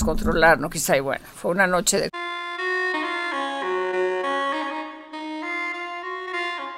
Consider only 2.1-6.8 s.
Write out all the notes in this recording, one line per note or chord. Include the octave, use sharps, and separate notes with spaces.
F4
F#4
D#4
F4
C#4
F#3
F#3
C#4
D#4
C#4
D#4
D#4
F4
F4
F#4
F#4
F4
C#4